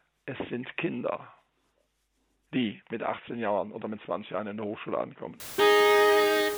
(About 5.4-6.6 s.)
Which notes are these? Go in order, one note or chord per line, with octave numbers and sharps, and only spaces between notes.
D#4 G#4